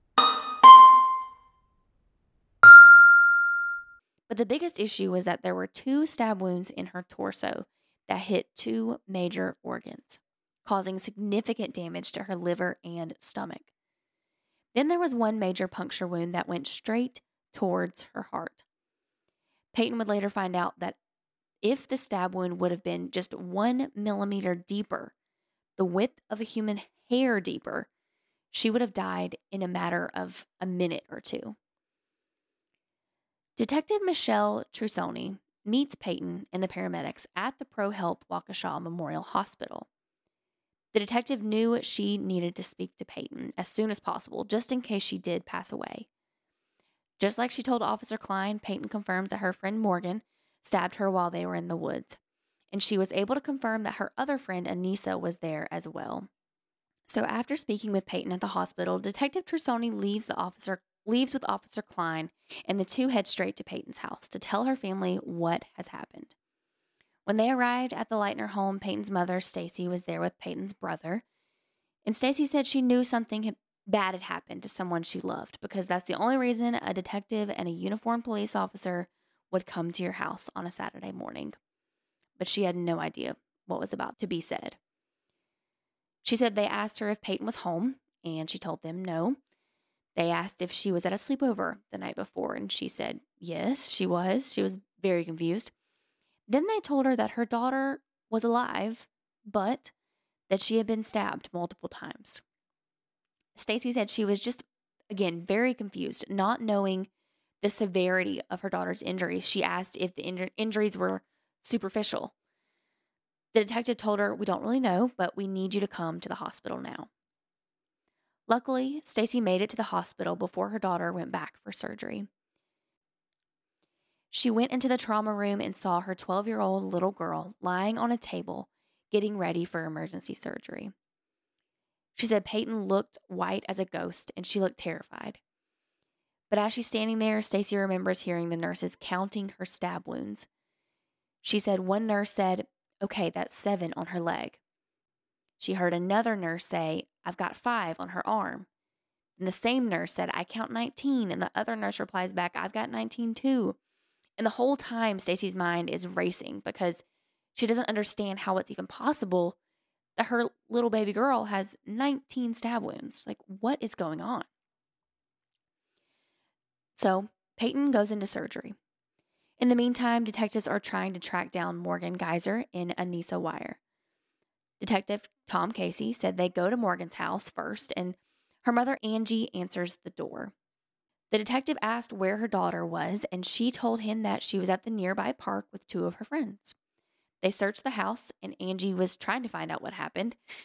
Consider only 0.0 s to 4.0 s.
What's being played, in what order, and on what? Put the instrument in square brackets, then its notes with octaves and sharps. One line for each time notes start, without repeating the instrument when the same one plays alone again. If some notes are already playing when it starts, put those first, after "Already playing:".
[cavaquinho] D#6
C6
[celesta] F6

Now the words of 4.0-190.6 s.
but the biggest issue was that there were two stab wounds in her torso that hit two major organs, causing significant damage to her liver and stomach. Then there was one major puncture wound that went straight towards her heart. Payton would later find out that if the stab wound would have been just one millimeter deeper, the width of a human hair deeper, she would have died in a matter of a minute or two. Detective Michelle Trussoni meets Payton and the paramedics at the ProHealth Waukesha Memorial Hospital. The detective knew she needed to speak to Payton as soon as possible, just in case she did pass away. Just like she told Officer Klein, Payton confirms that her friend Morgan stabbed her while they were in the woods, and she was able to confirm that her other friend Anissa was there as well. So, after speaking with Payton at the hospital, Detective Trussoni leaves the officer leaves with Officer Klein, and the two head straight to Payton's house to tell her family what has happened. When they arrived at the Leutner home, Payton's mother, Stacy, was there with Payton's brother. And Stacy said she knew something bad had happened to someone she loved because that's the only reason a detective and a uniformed police officer would come to your house on a Saturday morning. But she had no idea what was about to be said. She said they asked her if Payton was home, and she told them no. They asked if she was at a sleepover the night before, and she said, yes, she was. She was very confused. Then they told her that her daughter was alive, but that she had been stabbed multiple times. Stacy said she was just, again, very confused, not knowing the severity of her daughter's injuries. She asked if the in- injuries were superficial. The detective told her, We don't really know, but we need you to come to the hospital now. Luckily, Stacy made it to the hospital before her daughter went back for surgery. She went into the trauma room and saw her 12 year old little girl lying on a table getting ready for emergency surgery. She said Payton looked white as a ghost and she looked terrified. But as she's standing there, Stacy remembers hearing the nurses counting her stab wounds. She said one nurse said, Okay, that's seven on her leg. She heard another nurse say, I've got five on her arm. And the same nurse said, I count 19. And the other nurse replies back, I've got 19 too. And the whole time, Stacy's mind is racing because she doesn't understand how it's even possible that her little baby girl has 19 stab wounds. Like, what is going on? So, Payton goes into surgery. In the meantime, detectives are trying to track down Morgan Geyser and Anissa Weier. Detective Tom Casey said they go to Morgan's house first, and her mother Angie answers the door. The detective asked where her daughter was, and she told him that she was at the nearby park with two of her friends. They searched the house, and Angie was trying to find out what happened,